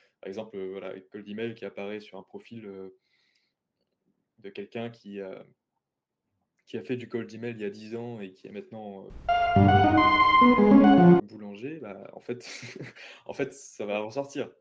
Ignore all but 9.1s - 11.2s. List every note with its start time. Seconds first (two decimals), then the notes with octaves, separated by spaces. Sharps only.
9.29 F5
9.56 G2
9.68 F#5
9.84 D#4
9.97 C6
10.20 C6
10.41 B3
10.58 G#3
10.71 C#4
10.84 F#5
10.98 F3